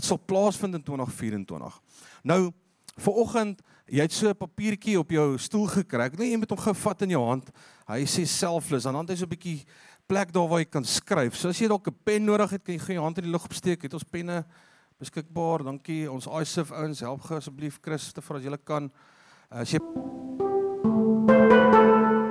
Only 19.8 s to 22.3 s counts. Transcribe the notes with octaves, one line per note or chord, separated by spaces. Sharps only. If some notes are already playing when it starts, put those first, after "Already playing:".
Already playing: E4
C4
G4
A3
A3 C5
B4
A3 A4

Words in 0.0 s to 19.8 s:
sal plaasvind in 2024. Nou, vir oggend, jy het so 'n papiertjie op jou stoel gekry. Ek net jy moet hom gevat in jou hand. Hy sê selfless. Dan het hy so 'n bietjie plek daar waar jy kan skryf. So as jy dalk 'n pen nodig het, kan jy gou jou hand in die lug opsteek. Het ons penne beskikbaar. Dankie. Ons iSif ouens, help gou asseblief Christoffel as jy kan. As jy